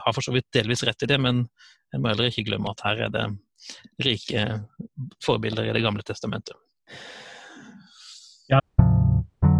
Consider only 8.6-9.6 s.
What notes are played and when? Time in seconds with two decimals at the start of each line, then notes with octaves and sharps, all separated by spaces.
8.79 D2 G#2 C3 F3
9.42 F2 D3 F#3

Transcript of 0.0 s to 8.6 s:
har for så vidt delvis rett i det, men en må heller ikke glemme at her er det rike forbilder i Det gamle testamentet. Ja,